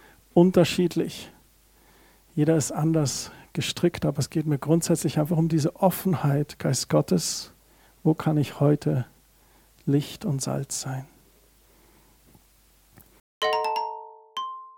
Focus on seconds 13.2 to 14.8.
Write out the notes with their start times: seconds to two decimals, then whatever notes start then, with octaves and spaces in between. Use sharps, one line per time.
13.42 A4 D#5 F#5 C6
13.53 A#5
13.65 A5
13.76 A#5
14.37 C6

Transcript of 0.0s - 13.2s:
unterschiedlich. Jeder ist anders gestrickt, aber es geht mir grundsätzlich einfach um diese Offenheit, Geist Gottes. Wo kann ich heute Licht und Salz sein?